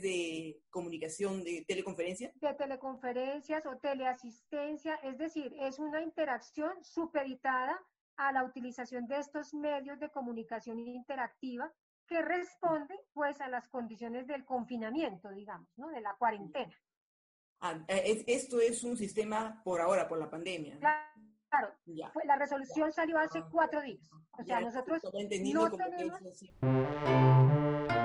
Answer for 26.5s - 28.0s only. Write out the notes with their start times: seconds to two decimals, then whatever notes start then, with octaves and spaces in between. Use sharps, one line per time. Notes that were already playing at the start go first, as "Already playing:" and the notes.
26.63 C3
26.84 D3
27.05 C3 E4 A4 D5
27.48 D3
27.89 A#2 F4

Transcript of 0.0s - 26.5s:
de comunicación, de teleconferencia. De teleconferencias o teleasistencia, es decir, es una interacción supeditada a la utilización de estos medios de comunicación interactiva que responden pues a las condiciones del confinamiento, digamos, ¿no? de la cuarentena. Ah, eh, esto es un sistema por ahora, por la pandemia. Claro, la resolución salió hace cuatro días. O sea, nosotros no tenemos